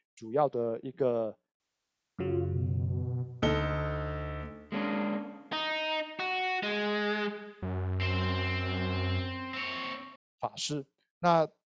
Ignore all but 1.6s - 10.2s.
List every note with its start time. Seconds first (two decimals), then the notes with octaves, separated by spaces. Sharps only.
2.19 F#2 C#3 F#3 F4
2.53 B2
3.42 D2 D#4 A4 G7
4.72 G#3 A#3 C#4 D4
5.53 D#4
6.19 F#4
6.63 G#3
7.62 F#2
8.01 C4 C5
9.54 C4 C#5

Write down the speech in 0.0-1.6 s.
主要的一个